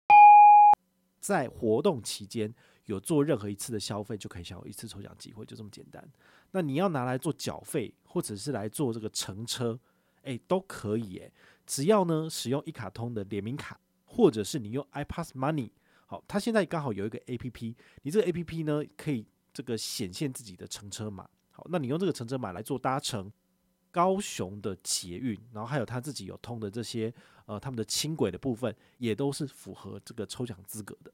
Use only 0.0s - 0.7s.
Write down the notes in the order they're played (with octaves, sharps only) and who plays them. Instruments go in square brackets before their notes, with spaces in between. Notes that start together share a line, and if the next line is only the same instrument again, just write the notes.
[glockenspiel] G#5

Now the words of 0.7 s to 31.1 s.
在活动期间有做任何一次的消费，就可以享有一次抽奖机会，就这么简单。那你要拿来做缴费，或者是来做这个乘车，诶，都可以诶。只要呢使用一卡通的联名卡，或者是你用 iPass Money，好，它现在刚好有一个 APP，你这个 APP 呢可以这个显现自己的乘车码，好，那你用这个乘车码来做搭乘。高雄的捷运，然后还有他自己有通的这些呃，他们的轻轨的部分，也都是符合这个抽奖资格的。